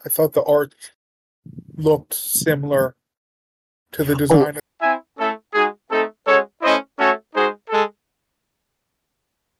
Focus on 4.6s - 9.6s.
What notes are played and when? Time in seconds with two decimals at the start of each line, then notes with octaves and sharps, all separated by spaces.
4.81 C4 E4 E5 G#5
5.17 A3 C#4 E4 A4
5.53 G#3 D#4 F#4 G#4
5.90 A3 C4 D#4 A4
6.25 G#3 C#4 F#4 A4 C#5
6.61 A3 C#4 E4 C5 D#5
6.98 A3 C#4 F#4 A4 C#5
7.34 G#3 D#4 F#4 G#4 C5
7.70 G#3 A4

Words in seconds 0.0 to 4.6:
I thought the arch looked similar to the design oh.